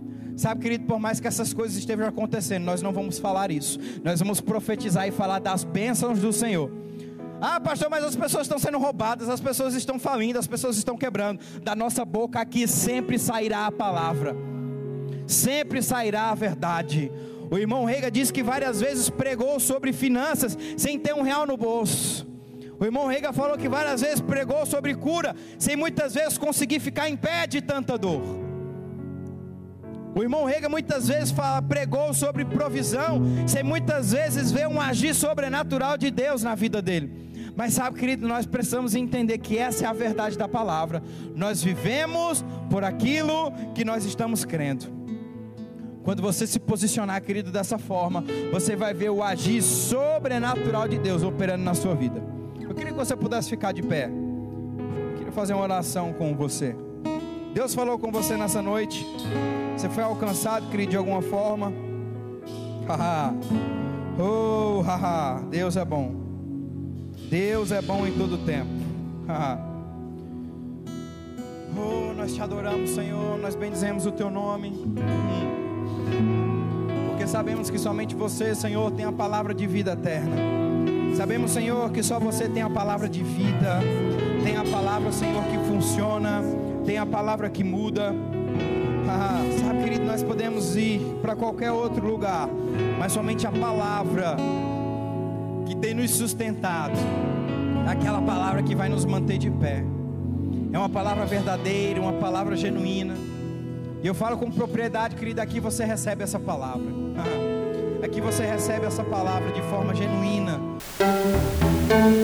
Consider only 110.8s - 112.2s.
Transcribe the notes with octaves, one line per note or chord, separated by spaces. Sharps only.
G3
D#1
E2
A3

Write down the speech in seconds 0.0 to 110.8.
Sabe, querido, por mais que essas coisas estejam acontecendo, nós não vamos falar isso. Nós vamos profetizar e falar das bênçãos do Senhor. Ah, pastor, mas as pessoas estão sendo roubadas, as pessoas estão falindo, as pessoas estão quebrando. Da nossa boca aqui sempre sairá a palavra, sempre sairá a verdade. O irmão Rega disse que várias vezes pregou sobre finanças sem ter um real no bolso. O irmão Rega falou que várias vezes pregou sobre cura sem muitas vezes conseguir ficar em pé de tanta dor. O irmão Rega muitas vezes fala, pregou sobre provisão, sem muitas vezes ver um agir sobrenatural de Deus na vida dele. Mas sabe, querido, nós precisamos entender que essa é a verdade da palavra. Nós vivemos por aquilo que nós estamos crendo. Quando você se posicionar, querido, dessa forma, você vai ver o agir sobrenatural de Deus operando na sua vida. Eu queria que você pudesse ficar de pé. Eu queria fazer uma oração com você. Deus falou com você nessa noite. Você foi alcançado, querido, de alguma forma. Haha. oh, haha. Deus é bom. Deus é bom em todo tempo. Haha. oh, nós te adoramos, Senhor. Nós bendizemos o teu nome. Porque sabemos que somente você, Senhor, tem a palavra de vida eterna. Sabemos, Senhor, que só você tem a palavra de vida, tem a palavra, Senhor, que funciona, tem a palavra que muda. Ah, sabe, querido, nós podemos ir para qualquer outro lugar, mas somente a palavra que tem nos sustentado, é aquela palavra que vai nos manter de pé. É uma palavra verdadeira, uma palavra genuína. E eu falo com propriedade, querida, aqui você recebe essa palavra. Aqui você recebe essa palavra de forma genuína,